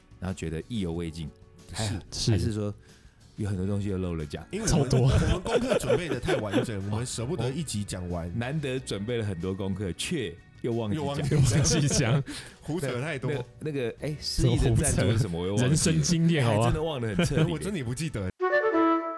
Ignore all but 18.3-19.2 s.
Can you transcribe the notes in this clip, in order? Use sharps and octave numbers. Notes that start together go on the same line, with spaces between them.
F#4
D5
A4
E4